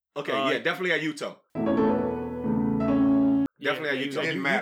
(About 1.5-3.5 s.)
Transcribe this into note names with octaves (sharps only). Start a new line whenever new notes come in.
E2 B2 A3 E4 E5
C#4 C#5
A3 A4
B3 B4
E2 C#3 A3
E5
C#4 C#5